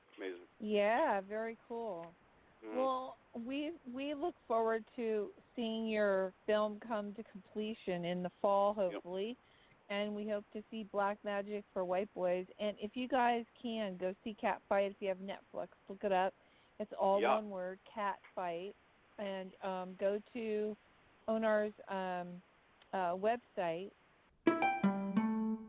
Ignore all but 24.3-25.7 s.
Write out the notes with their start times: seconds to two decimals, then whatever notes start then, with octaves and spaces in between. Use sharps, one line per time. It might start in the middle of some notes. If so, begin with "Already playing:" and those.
24.47 E4
24.62 G5
24.83 G3
25.17 A3